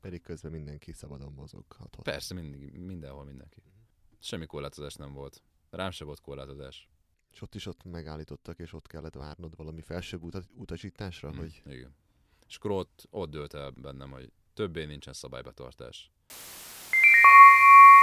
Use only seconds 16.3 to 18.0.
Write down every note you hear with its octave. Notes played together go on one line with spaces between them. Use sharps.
C7
D7
A#6
C#6